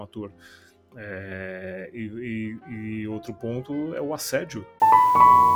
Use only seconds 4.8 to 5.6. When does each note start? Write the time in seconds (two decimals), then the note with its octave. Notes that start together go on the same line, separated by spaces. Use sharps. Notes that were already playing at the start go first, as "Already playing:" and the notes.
4.82 A5
4.92 B5
5.15 C#6
5.20 B5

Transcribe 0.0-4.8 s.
ator. É, e, e, e outro ponto é o assédio